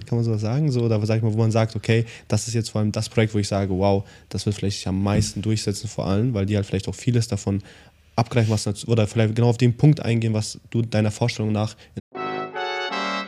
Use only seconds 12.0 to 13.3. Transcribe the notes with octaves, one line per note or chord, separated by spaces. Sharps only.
G#1 F2 C3 F#4 E5
F#4 G#4 A4 C#5 F#5
G3 A#3 C#4 G4 C5 E5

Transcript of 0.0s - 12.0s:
Kann man sowas sagen? So, oder sag ich mal, wo man sagt, okay, das ist jetzt vor allem das Projekt, wo ich sage, wow, das wird vielleicht sich am meisten durchsetzen, vor allem, weil die halt vielleicht auch vieles davon abgreifen, was oder vielleicht genau auf den Punkt eingehen, was du deiner Vorstellung nach in